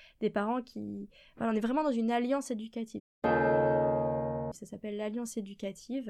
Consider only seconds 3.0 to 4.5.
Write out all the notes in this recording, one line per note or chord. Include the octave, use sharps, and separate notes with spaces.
D#2 C#3 F4 A4 G6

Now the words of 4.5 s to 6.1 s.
Ça s'appelle l'alliance éducative.